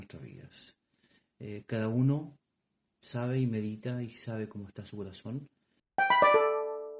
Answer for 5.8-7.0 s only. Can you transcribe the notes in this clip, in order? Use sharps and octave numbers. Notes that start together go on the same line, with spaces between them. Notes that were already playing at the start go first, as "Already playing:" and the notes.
G5
B5
D5
A4